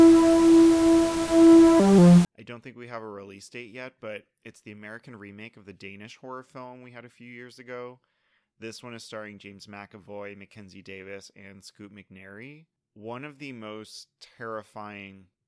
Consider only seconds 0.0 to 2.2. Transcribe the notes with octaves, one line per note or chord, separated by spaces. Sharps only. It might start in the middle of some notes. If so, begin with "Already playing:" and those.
Already playing: E4
G3
F3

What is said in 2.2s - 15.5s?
I don't think we have a release date yet, but it's the American remake of the Danish horror film we had a few years ago. This one is starring James McAvoy, Mackenzie Davis, and Scoot McNairy one of the most terrifying